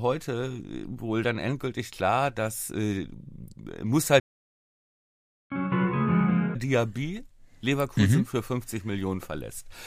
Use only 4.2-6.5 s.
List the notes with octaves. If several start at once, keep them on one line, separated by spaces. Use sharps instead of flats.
F#3 C#4
C#3 F#3 F4 F#4 A4 B4
A3 G#4
D3 F3 G#3 F#4
G#3 A#3